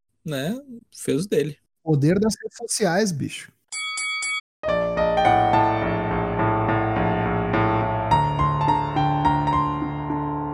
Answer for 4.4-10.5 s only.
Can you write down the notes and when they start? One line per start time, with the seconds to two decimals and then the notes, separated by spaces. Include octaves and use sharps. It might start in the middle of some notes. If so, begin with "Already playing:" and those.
4.63 D#5
4.68 A#1 D5
4.96 A#1 D#5
5.17 G5
5.25 A2 F#5
5.53 A2 A5
5.82 A#1
6.11 A#1
6.39 A2
6.68 A2
6.96 A#1
7.25 A#1
7.53 A2
7.81 A2
8.11 D2 A#5
8.39 D2 C6
8.61 A5
8.68 D3 A#5
8.96 D3 G5
9.25 D2 A#5
9.47 A#5
9.53 D2 C6
9.82 D3
10.10 D3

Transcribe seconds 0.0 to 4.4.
né? Fez o dele. Poder das redes sociais, bicho.